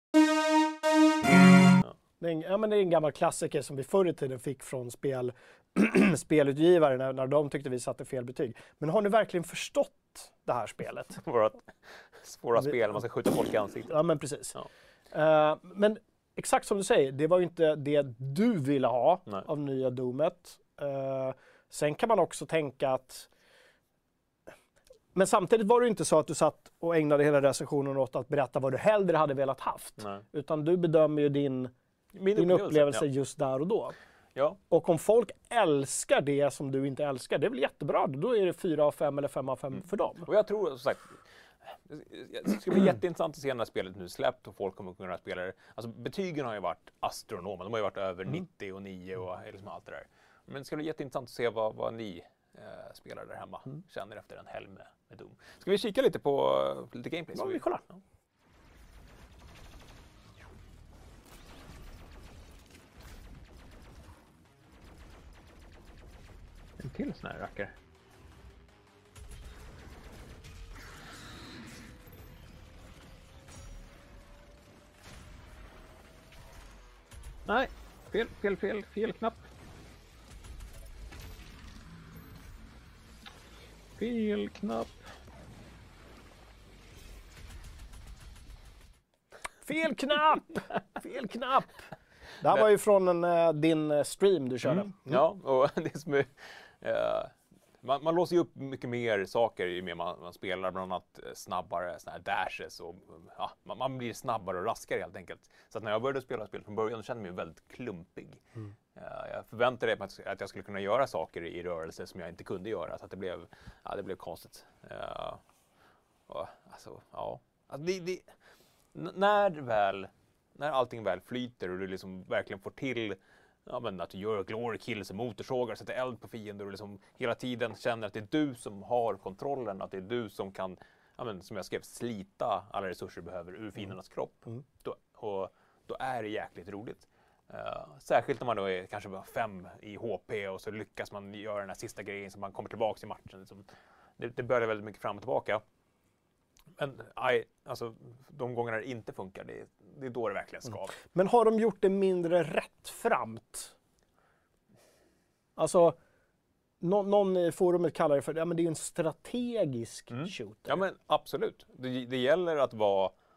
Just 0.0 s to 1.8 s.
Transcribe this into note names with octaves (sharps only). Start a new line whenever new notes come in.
D#4
D#4
C#3 F#3 F5